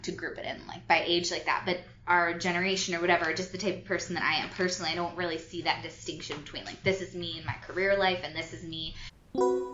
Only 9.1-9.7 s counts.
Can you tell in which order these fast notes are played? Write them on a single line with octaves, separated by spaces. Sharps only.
C4 F#4 B4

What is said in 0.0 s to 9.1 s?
to group it in like by age like that, but our generation or whatever, just the type of person that I am personally, I don't really see that distinction between like this is me in my career life and this is me